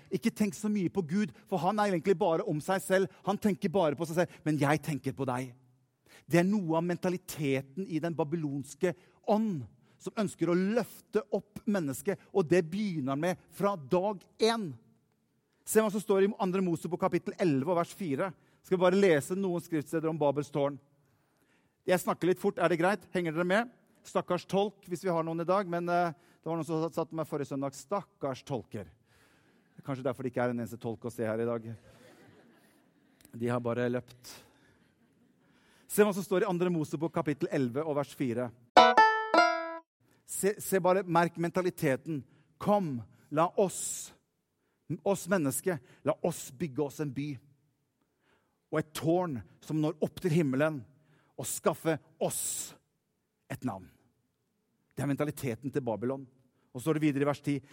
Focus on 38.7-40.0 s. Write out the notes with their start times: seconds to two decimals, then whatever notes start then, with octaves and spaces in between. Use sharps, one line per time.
38.77 A#3 B4 E5 F#5
38.97 A4
39.34 E4 F5